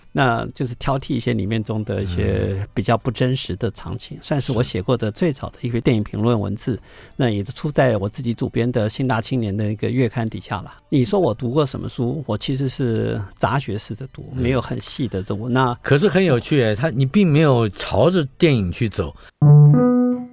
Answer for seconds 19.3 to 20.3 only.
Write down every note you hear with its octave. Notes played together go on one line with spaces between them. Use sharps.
D3
B3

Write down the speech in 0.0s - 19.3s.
那就是挑剔一些里面中的一些比较不真实的场景，算是我写过的最早的一个电影评论文字。那也是出在我自己主编的《新大青年》的一个月刊底下了。你说我读过什么书？我其实是杂学式的读，没有很细的读。那可是很有趣诶，他你并没有朝着电影去走，